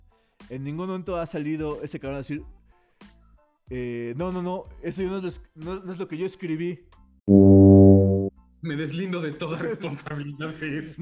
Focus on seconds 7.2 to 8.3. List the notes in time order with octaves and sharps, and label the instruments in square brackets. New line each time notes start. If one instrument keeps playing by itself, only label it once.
[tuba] G2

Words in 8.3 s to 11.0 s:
Me deslindo de toda responsabilidad de esto.